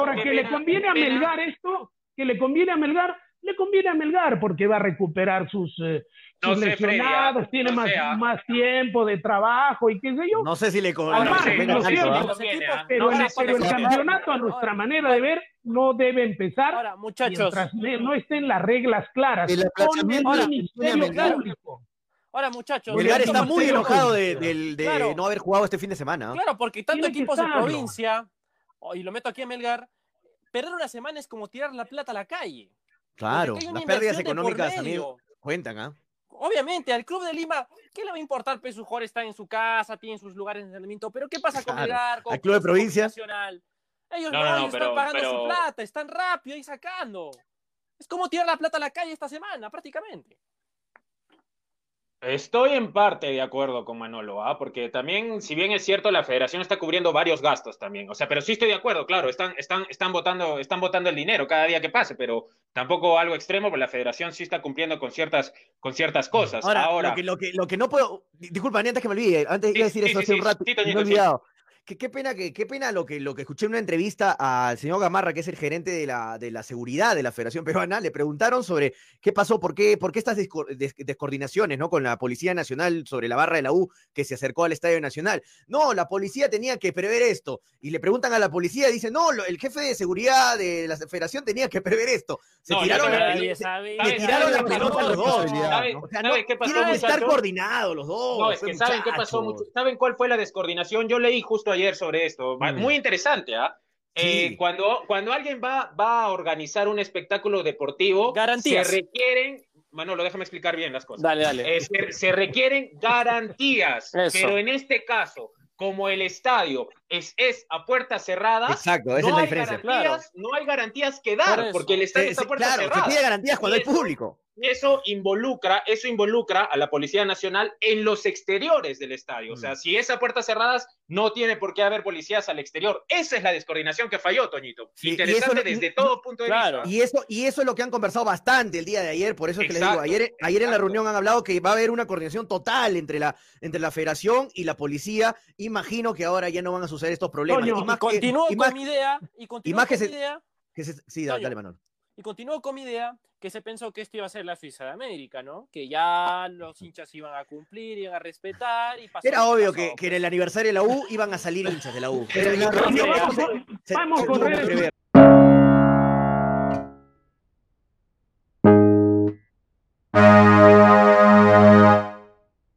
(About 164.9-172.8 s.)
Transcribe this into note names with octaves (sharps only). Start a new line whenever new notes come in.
C#2 C#5 E5
G#2 D#4 G#4
G#2 G#3 D#5